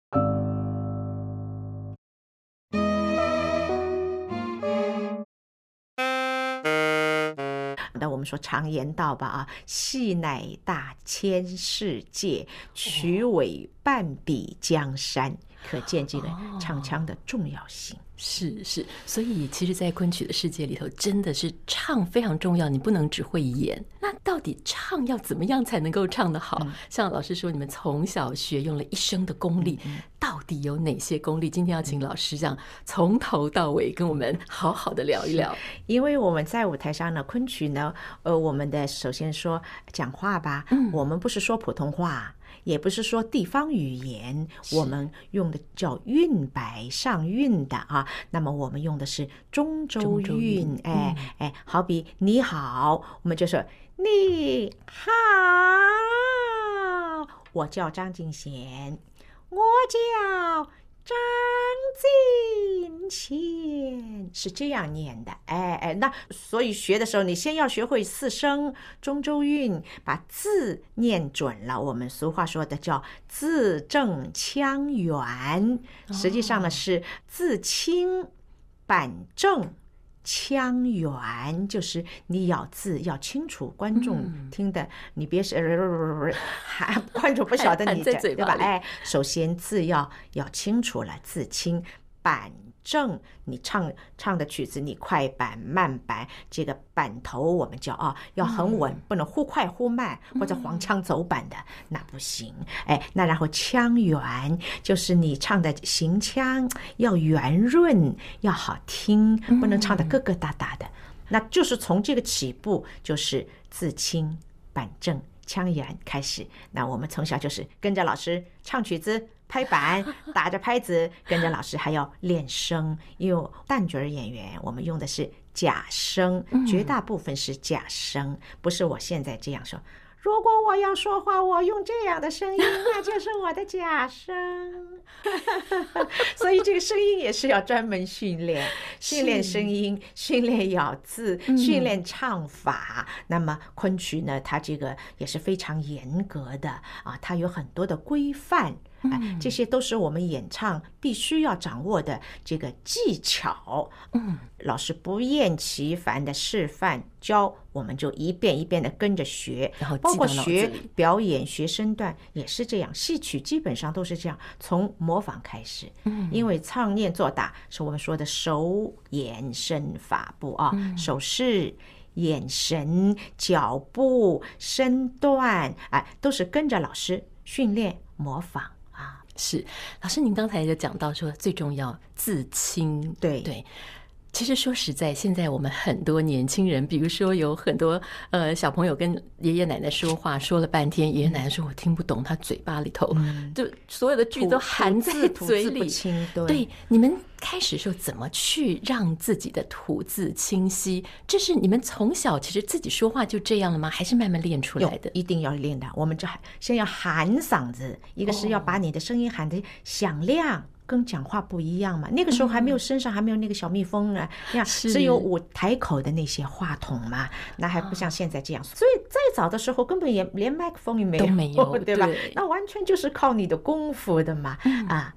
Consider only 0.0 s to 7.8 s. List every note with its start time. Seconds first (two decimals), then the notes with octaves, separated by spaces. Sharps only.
0.13 G#1 D5 F5 E6
2.74 E2 G#3 E4 D#5
3.18 E5
3.69 F#4
4.27 G#2 A#3 F4
4.63 G#3 A3 G#4 D5
5.99 C4
6.65 D#3
7.38 C#3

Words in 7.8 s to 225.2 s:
那我们说常言道吧啊，戏乃大千世界，曲尾半壁江山，可见这个唱腔的重要性。是是，所以其实，在昆曲的世界里头，真的是唱非常重要。你不能只会演，那到底唱要怎么样才能够唱得好？嗯、像老师说，你们从小学用了一生的功力，嗯、到底有哪些功力？今天要请老师这样从头到尾跟我们好好的聊一聊。因为我们在舞台上呢，昆曲呢，呃，我们的首先说讲话吧，嗯、我们不是说普通话。也不是说地方语言，我们用的叫韵白上韵的啊。那么我们用的是中州韵，哎哎，好比你好，我们就说你好，我叫张敬贤，我叫。张敬贤是这样念的，哎哎，那所以学的时候，你先要学会四声中州韵，把字念准了。我们俗话说的叫字正腔圆，实际上呢是字清板正。腔圆就是你咬字要清楚，观众听的你别是还观众不晓得你这 对吧？哎，首先字要要清楚了，字清板正，你唱唱的曲子，你快板慢板，这个板头我们叫啊，要很稳，不能忽快忽慢或者黄腔走板的，那不行。哎，那然后腔圆就是你唱的行腔要圆润，要好听，不能唱的疙疙瘩瘩的。那就是从这个起步，就是字清板正。腔圆开始，那我们从小就是跟着老师唱曲子，拍板，打着拍子，跟着老师还要练声。因为旦角演员，我们用的是假声，绝大部分是假声，不是我现在这样说。如果我要说话，我用这样的声音，那就是我的假声。所以这个声音也是要专门训练，训练声音，训练咬字，训练唱法。嗯、那么昆曲呢，它这个也是非常严格的啊，它有很多的规范。哎，这些都是我们演唱必须要掌握的这个技巧。嗯，老师不厌其烦的示范教，我们就一遍一遍的跟着学。然后，包括学表演、学身段也是这样。戏曲基本上都是这样，从模仿开始。嗯，因为唱念做打是我们说的手眼身法步啊，手势、眼神、脚步、身段，哎，都是跟着老师训练模仿。是，老师，您刚才就讲到说，最重要自清，对。对。其实说实在，现在我们很多年轻人，比如说有很多呃小朋友跟爷爷奶奶说话，说了半天，爷爷奶奶说我听不懂，他嘴巴里头就所有的句子都含在嘴里。对，你们开始时候怎么去让自己的吐字清晰？这是你们从小其实自己说话就这样了吗？还是慢慢练出来的？一定要练的。我们这先要喊嗓子，一个是要把你的声音喊得响亮。跟讲话不一样嘛，那个时候还没有身上还没有那个小蜜蜂啊，呀，只有舞台口的那些话筒嘛，那还不像现在这样。所以再早的时候根本也连麦克风也没有，没有， 对吧？那完全就是靠你的功夫的嘛，啊。